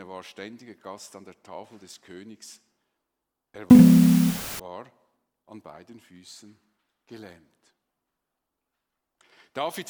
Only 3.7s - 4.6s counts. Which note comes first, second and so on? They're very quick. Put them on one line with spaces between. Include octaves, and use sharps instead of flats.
B3 G#3 F3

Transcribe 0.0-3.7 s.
er war ständiger Gast an der Tafel des Königs. Er